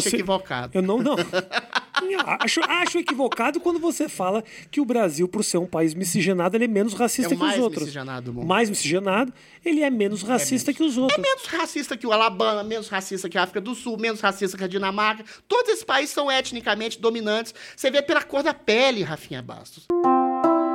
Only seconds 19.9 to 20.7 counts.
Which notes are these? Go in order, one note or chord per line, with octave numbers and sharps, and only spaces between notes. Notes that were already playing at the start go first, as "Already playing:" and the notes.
Already playing: F4
C4
E4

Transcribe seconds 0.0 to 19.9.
Me você... equivocado. Eu não, não. acho, acho equivocado quando você fala que o Brasil, por ser um país miscigenado, ele é menos racista é que os outros. Mais miscigenado do mundo. Mais miscigenado, ele é menos racista é menos. que os outros. É menos racista que o Alabama, menos racista que a África do Sul, menos racista que a Dinamarca. Todos esses países são etnicamente dominantes. Você vê pela cor da pele, Rafinha Bastos.